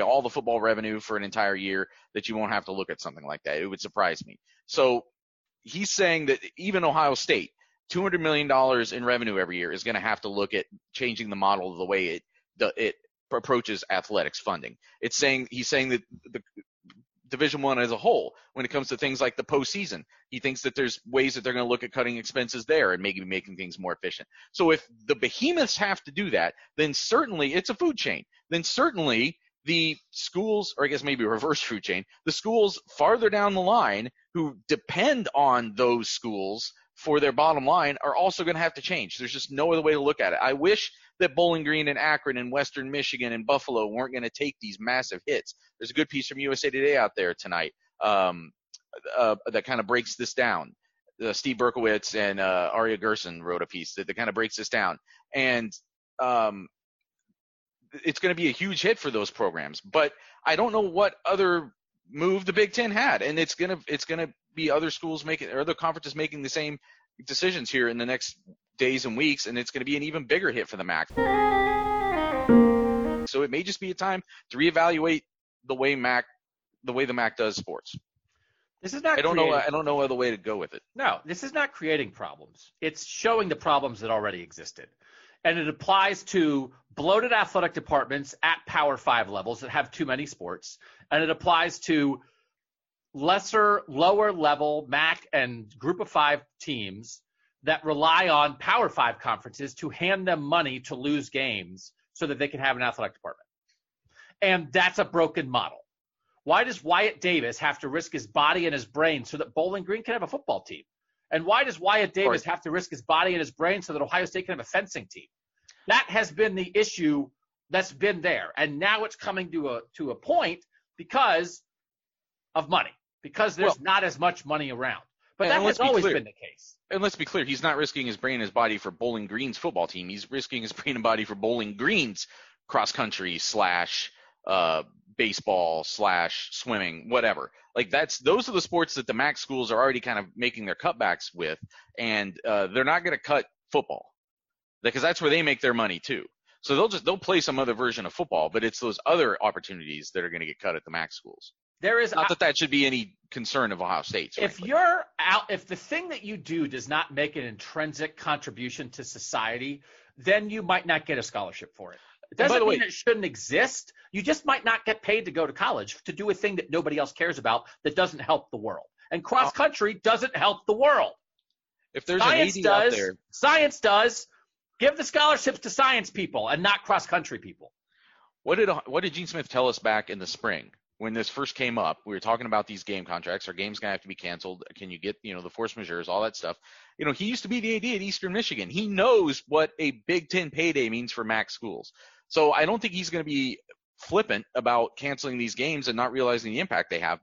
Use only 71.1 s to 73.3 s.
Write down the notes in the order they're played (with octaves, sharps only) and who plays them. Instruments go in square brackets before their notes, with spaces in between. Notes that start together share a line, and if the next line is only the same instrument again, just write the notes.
[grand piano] C4 [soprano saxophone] A#4
[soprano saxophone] G4
G#4
G4
G#4
G#4
G4
F4
D#4
C4
[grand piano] A#3 [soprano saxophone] C4
[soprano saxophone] C4
D#4